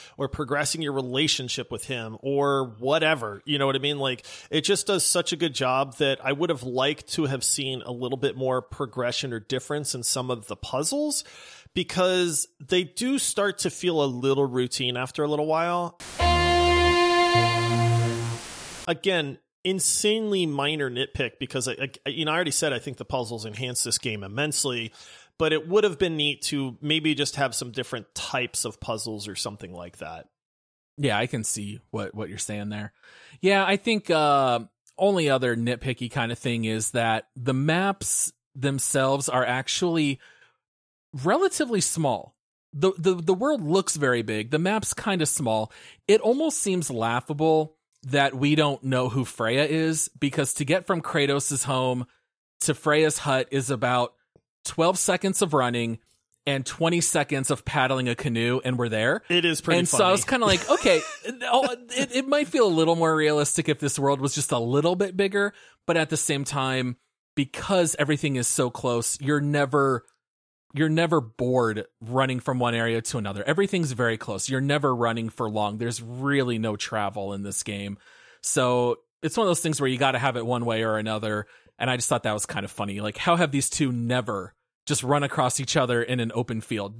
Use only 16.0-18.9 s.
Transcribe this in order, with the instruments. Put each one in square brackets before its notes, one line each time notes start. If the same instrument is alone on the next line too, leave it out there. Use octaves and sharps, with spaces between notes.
[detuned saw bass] D#2 [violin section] F4
[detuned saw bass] A#2